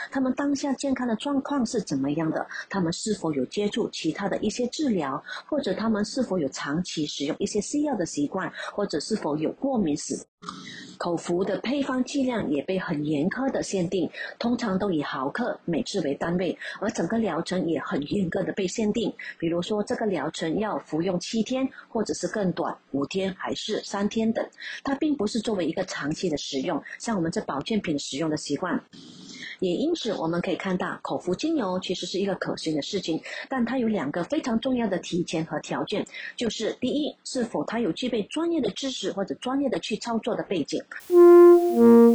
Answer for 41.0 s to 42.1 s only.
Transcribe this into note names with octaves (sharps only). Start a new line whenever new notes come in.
F4
A#3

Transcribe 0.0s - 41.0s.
他们当下健康的状况是怎么样的，他们是否有接触其他的一些治疗，或者他们是否有长期使用一些西药的习惯，或者是否有过敏史。口服的配方剂量也被很严苛的限定，通常都以毫克每次为单位，而整个疗程也很严格的被限定。比如说，这个疗程要服用七天，或者是更短，五天还是三天等。它并不是作为一个长期的使用，像我们这保健品使用的习惯。也因此我们可以看到，口服精油其实是一个可行的事情，但它有两个非常重要的提前和条件，就是第一，是否它有具备专业的知识或者专业的去操作的背景；